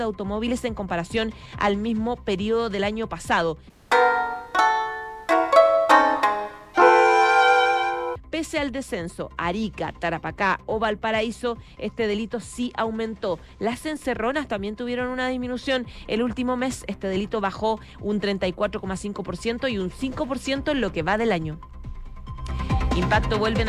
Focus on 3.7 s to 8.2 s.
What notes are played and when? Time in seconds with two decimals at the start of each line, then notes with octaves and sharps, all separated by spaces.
3.91 D3 B3 G4 A#4
4.55 F#4 A4
5.29 E4 F#4 A#4
5.52 C#5 E5
5.89 C4 C#4 D#4 A4
6.23 G#3
6.77 F4 A4 B4 G5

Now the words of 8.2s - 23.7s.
Pese al descenso, Arica, Tarapacá o Valparaíso, este delito sí aumentó. Las encerronas también tuvieron una disminución. El último mes, este delito bajó un 34,5% y un 5% en lo que va del año. Impacto vuelven